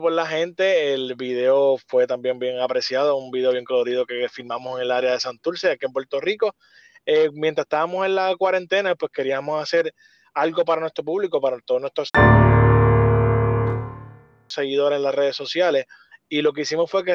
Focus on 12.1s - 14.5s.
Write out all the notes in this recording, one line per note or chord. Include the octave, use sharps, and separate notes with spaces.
D1 D2 A#3 A#4 D5 A6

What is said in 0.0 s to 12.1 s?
por la gente. El video fue también bien apreciado, un video bien colorido que filmamos en el área de Santurce, aquí en Puerto Rico. Eh, mientras estábamos en la cuarentena, pues queríamos hacer algo para nuestro público, para todos nuestros